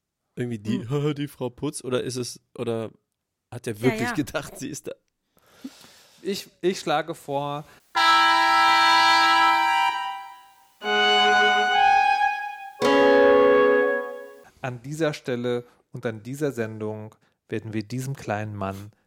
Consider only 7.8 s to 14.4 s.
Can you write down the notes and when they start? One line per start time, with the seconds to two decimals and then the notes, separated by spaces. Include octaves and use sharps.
7.96 E4 G5 A#5 B5
10.84 G#3 F#5
11.72 G5 G#5
12.82 B3 C#4 G#4 C#5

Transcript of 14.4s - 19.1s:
an dieser Stelle und an dieser Sendung werden wir diesem kleinen Mann